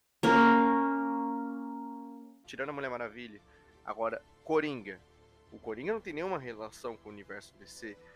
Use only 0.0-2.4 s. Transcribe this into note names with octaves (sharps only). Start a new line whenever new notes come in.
A#3 C#4 A#4